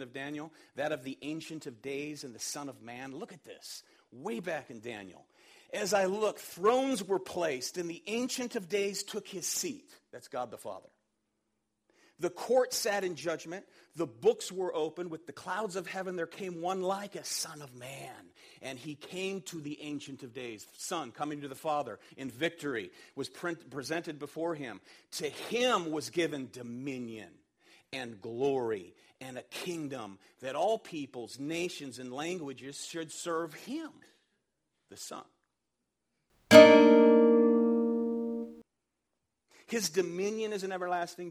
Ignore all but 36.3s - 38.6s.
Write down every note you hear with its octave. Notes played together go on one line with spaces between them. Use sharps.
A#3 D4 D#4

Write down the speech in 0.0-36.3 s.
of Daniel? That of the Ancient of Days and the Son of Man? Look at this, way back in Daniel. As I look, thrones were placed, and the Ancient of Days took his seat. That's God the Father. The court sat in judgment. The books were opened. With the clouds of heaven, there came one like a son of man. And he came to the Ancient of Days. Son coming to the Father in victory was presented before him. To him was given dominion and glory and a kingdom that all peoples, nations, and languages should serve him, the Son.